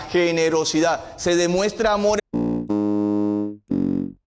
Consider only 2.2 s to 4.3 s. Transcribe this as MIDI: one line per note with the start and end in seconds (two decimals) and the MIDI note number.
2.33 2.61 34
2.69 3.51 44
3.70 4.06 30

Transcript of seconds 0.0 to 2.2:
generosidad. ¿Se demuestra amor